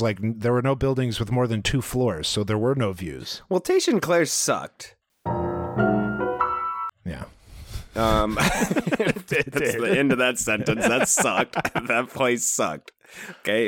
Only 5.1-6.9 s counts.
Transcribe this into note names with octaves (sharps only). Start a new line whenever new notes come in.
E1 F2 A#5
B1 G#2 G#3 F#4 E5 F6
F#4 B4
A#5 B5 C#6 E6